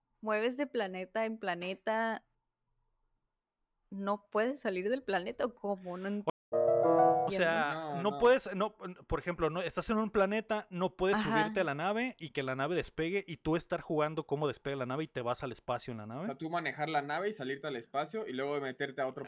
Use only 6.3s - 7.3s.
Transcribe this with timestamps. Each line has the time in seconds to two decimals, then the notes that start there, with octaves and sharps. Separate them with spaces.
6.53 A#2 D#5
6.68 E5
6.83 E3 F5
6.99 F#5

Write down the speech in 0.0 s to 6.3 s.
mueves de planeta en planeta, no puedes salir del planeta o cómo, no entiendo.